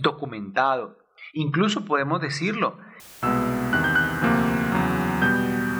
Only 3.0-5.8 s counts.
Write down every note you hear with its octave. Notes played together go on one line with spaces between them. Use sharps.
C2 B2 G#3 B3 E6
E2 C3 D#3 F#6
G6
F#6
D2 C3 F3 A#3
E2 C#3 F#3
B2 G3 B3 G6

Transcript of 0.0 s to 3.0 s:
documentado. Incluso podemos decirlo,